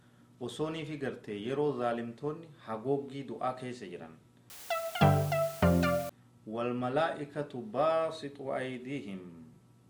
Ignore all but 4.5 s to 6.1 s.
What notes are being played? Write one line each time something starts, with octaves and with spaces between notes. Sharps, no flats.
E5
F5
G2 D3 G3 E5 G5
E5
F2 C3 F3 C4 D5 F5
D5 F5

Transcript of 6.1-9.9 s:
والملائكة باسطوا أيديهم.